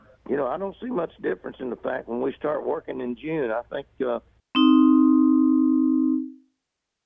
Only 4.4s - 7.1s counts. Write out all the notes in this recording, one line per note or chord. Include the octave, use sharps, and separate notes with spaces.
C4 D#4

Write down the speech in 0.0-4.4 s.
you know, I don't see much difference in the fact when we start working in June. I think uh,